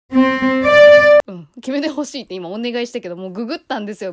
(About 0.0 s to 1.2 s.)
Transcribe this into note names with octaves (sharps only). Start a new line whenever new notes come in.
C4
D5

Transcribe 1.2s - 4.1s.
うん。決めてほしいって今お願いしたけど、もうググったんですよ。